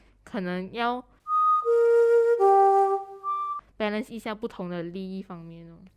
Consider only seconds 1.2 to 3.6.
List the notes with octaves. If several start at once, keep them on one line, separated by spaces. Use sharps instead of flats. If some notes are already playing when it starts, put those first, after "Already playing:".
D#6
A#4
G4
D6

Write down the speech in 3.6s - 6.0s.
balance 一下不同的利益方面哦。